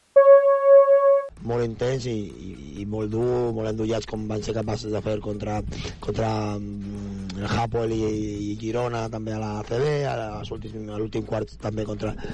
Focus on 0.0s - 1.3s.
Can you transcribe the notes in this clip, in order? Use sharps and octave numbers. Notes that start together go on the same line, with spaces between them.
C#5